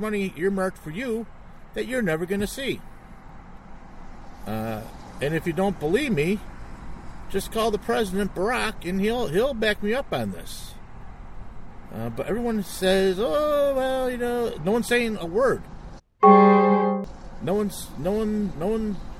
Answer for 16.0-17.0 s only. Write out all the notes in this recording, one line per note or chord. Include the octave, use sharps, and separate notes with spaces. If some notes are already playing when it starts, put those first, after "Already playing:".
G3 G#4 C5 G5 C#6